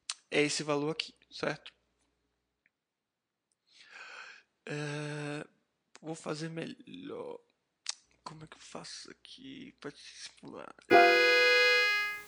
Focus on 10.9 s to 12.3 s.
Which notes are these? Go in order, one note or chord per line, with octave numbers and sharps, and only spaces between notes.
F4 G4 G#4 B4 F5